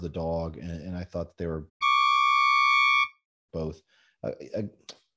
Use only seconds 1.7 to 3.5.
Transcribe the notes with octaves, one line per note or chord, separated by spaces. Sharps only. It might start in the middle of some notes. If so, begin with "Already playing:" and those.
C#6 D6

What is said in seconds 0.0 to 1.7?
the Dog, and, and I thought they were